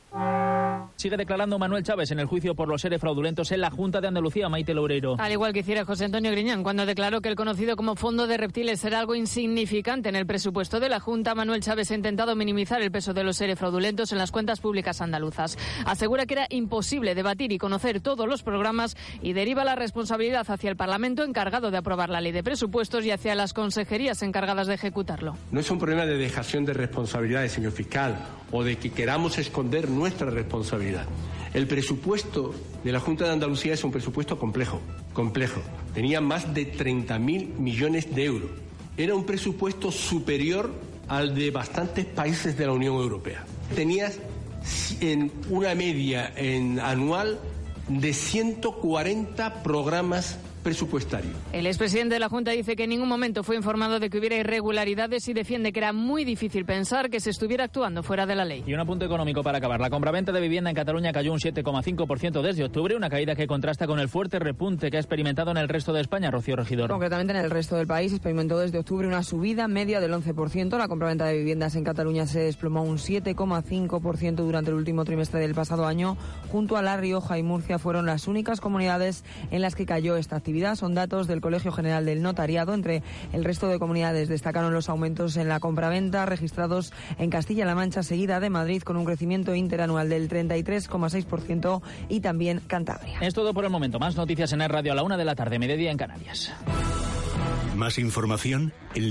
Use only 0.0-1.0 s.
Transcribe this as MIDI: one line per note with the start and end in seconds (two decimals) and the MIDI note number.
0.14 0.83 45
0.14 0.83 54
0.14 0.79 67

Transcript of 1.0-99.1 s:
sigue declarando Manuel Chávez en el juicio por los seres fraudulentos en la Junta de Andalucía, Maite Loureiro. Al igual que hiciera José Antonio Griñán cuando declaró que el conocido como Fondo de Reptiles será algo insignificante en el presupuesto de la Junta, Manuel Chávez ha intentado minimizar el peso de los seres fraudulentos en las cuentas públicas andaluzas. Asegura que era imposible debatir y conocer todos los programas y deriva la responsabilidad hacia el Parlamento encargado de aprobar la ley de presupuestos y hacia las consejerías encargadas de ejecutarlo. No es un problema de dejación de responsabilidades, señor fiscal, o de que queramos esconder nuestra responsabilidad. El presupuesto de la Junta de Andalucía es un presupuesto complejo, complejo. Tenía más de 30.000 millones de euros. Era un presupuesto superior al de bastantes países de la Unión Europea. Tenías en una media en anual de 140 programas presupuestario. El expresidente de la Junta dice que en ningún momento fue informado de que hubiera irregularidades y defiende que era muy difícil pensar que se estuviera actuando fuera de la ley. Y un apunte económico para acabar. La compraventa de vivienda en Cataluña cayó un 7,5% desde octubre, una caída que contrasta con el fuerte repunte que ha experimentado en el resto de España, Rocío Regidor. Concretamente en el resto del país experimentó desde octubre una subida media del 11%. La compraventa de viviendas en Cataluña se desplomó un 7,5% durante el último trimestre del pasado año. Junto a La Rioja y Murcia fueron las únicas comunidades en las que cayó esta actividad son datos del Colegio General del Notariado. Entre el resto de comunidades destacaron los aumentos en la compraventa registrados en Castilla-La Mancha, seguida de Madrid, con un crecimiento interanual del 33,6% y también Cantabria. Es todo por el momento. Más noticias en el radio a la una de la tarde, mediodía en Canarias. Más información en